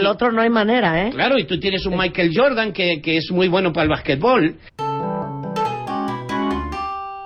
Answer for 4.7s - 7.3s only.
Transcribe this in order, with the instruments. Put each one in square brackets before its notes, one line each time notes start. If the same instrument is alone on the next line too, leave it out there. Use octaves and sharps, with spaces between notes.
[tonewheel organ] C#3 [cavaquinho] A4
[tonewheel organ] E3 G3
C#3
E3 G3
[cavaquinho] A4
[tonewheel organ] B2 [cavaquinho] G#4
[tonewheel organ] G#3 C#4 F#4 [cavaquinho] G4
[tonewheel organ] B2 [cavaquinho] E4
[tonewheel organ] G#3 C#4 F#4 [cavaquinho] E4
[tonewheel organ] D2 [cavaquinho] F4
[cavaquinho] G4